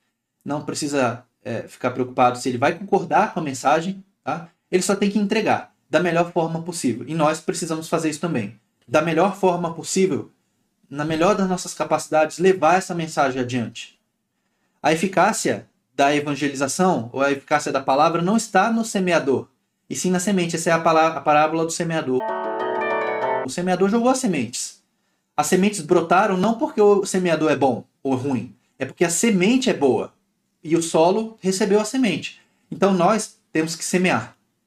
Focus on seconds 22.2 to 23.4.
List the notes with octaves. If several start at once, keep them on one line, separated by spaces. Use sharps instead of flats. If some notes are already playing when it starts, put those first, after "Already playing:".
Already playing: A3 D#5
F#3
A2
B2 D#5
A3
D5
F#3
C#5
B2
C3 A4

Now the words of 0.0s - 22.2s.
Não precisa é, ficar preocupado se ele vai concordar com a mensagem, tá? Ele só tem que entregar da melhor forma possível. E nós precisamos fazer isso também. Da melhor forma possível, na melhor das nossas capacidades, levar essa mensagem adiante. A eficácia da evangelização, ou a eficácia da palavra, não está no semeador, e sim na semente. Essa é a, palavra, a parábola do semeador.